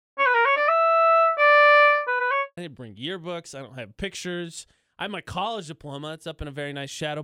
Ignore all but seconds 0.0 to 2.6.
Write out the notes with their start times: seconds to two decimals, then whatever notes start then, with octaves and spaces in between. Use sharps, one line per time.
0.19 C#5
0.26 B4
0.34 A#4
0.46 C#5
0.57 D5
0.68 E5
1.38 D5
2.08 B4
2.20 B4
2.31 C#5